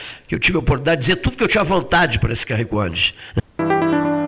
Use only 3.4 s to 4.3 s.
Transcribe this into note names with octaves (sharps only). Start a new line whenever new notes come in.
G2 E3 E4
G4
E4
D4
D4